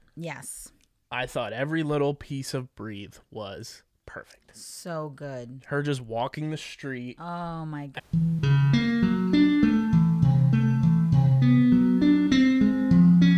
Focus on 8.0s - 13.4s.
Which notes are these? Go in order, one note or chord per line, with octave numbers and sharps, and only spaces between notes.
E3
C#3
A#3
F#3
D4
A3
E3
C3
A3
E3
C3
B3
F#3
D4
C4
G#3
F3
C#4